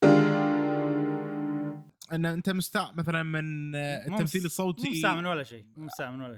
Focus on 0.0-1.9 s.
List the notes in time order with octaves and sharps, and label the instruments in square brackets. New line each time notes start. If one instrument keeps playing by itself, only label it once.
[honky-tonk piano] D3 D#3 G#3 D4 F4 G4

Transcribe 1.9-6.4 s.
إن أنت مستاء مثلا من آه، التمثيل الصوتي مو مستعمل ولا شيء مو مستعمل ولا